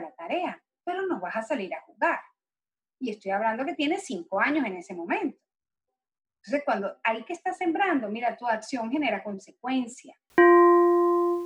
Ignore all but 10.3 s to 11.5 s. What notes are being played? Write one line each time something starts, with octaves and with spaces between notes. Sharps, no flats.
F4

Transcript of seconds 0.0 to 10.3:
la tarea, pero no vas a salir a jugar. Y estoy hablando que tiene 5 años en ese momento. Entonces, cuando hay que estar sembrando, mira, tu acción genera consecuencia.